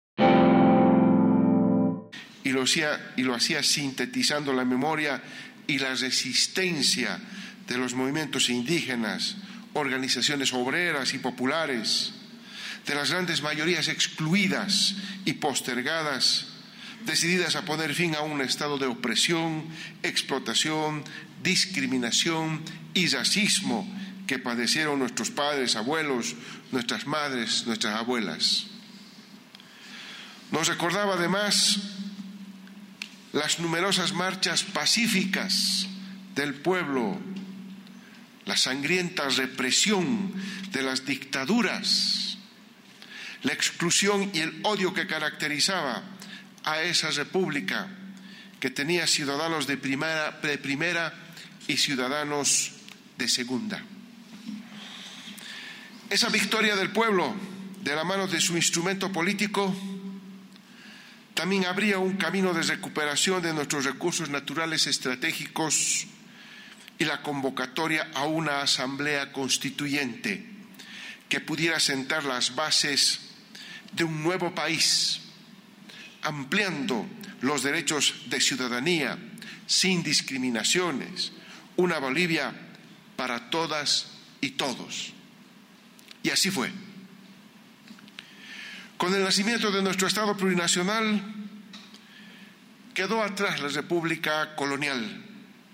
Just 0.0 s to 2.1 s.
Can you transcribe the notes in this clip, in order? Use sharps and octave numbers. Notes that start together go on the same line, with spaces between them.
A2 F3 G3 C4